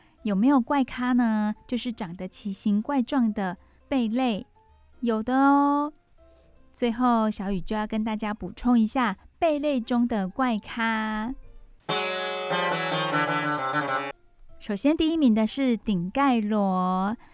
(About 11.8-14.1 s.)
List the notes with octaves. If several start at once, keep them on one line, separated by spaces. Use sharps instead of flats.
F#3 G#3
F3 G3
E3 F#3
D#3 F3
D3 E3
D3 E3
D3
C3
D3
C#3
C3
C#3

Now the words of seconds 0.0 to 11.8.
有没有怪咖呢？就是长得奇形怪状的贝类，有的哦。最后，小雨就要跟大家补充一下贝类中的怪咖。